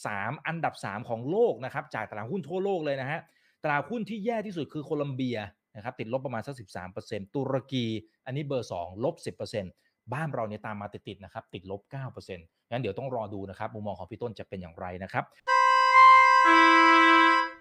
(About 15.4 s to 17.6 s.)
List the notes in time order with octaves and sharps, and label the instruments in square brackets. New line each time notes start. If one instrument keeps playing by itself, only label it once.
[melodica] C5 B5
[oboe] C6
E4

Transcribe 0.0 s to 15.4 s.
3 อันดับ 3 ของโลกนะครับจากตลาดหุ้นทั่วโลกเลยนะฮะ ตลาดหุ้นที่แย่ที่สุดคือโคลัมเบียนะครับติดลบประมาณสัก 13%ตุรกี อันนี้เบอร์ 2 ลบ 10%บ้านเราเนี่ยตามมาติดๆนะครับติดลบ 9% งั้นเดี๋ยวต้องรอดูนะครับมุมมองของพี่ต้นจะเป็นอย่างไรนะครับ